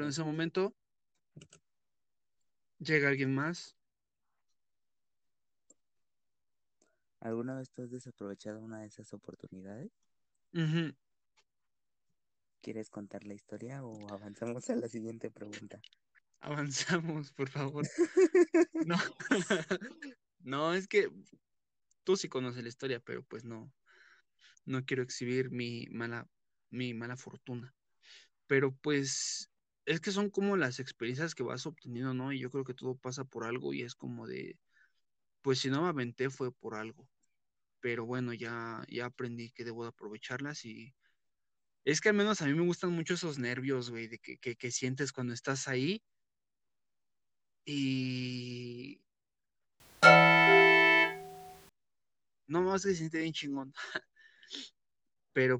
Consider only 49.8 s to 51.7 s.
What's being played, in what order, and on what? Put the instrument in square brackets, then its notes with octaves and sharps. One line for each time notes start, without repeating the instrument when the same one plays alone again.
[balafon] E3 C5 D#5 [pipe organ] E4 A4 [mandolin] F#5 E6 F6
[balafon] G4 F5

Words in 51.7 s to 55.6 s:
no más que se siente bien chingón. Pero